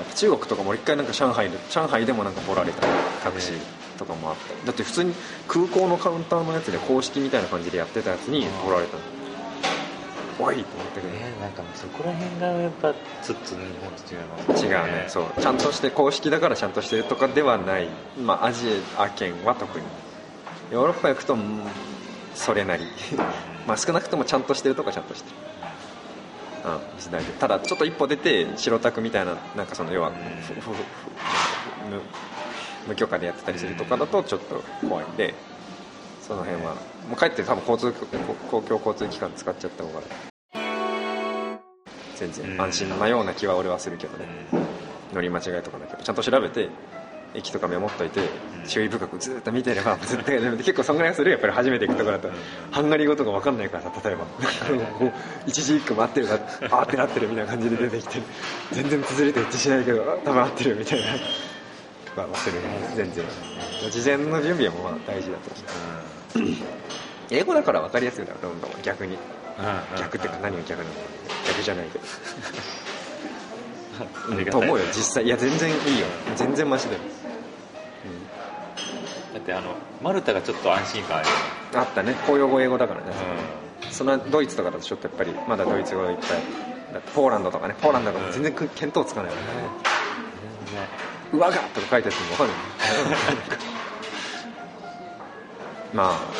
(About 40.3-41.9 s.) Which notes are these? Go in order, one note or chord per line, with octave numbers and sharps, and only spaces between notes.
G2 A3 D4 E4 F#4 B4 C#6